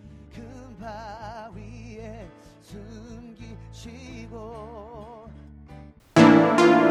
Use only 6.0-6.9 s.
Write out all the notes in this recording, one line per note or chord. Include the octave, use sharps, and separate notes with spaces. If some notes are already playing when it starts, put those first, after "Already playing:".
A2 E3 A#3 D4 E4
F4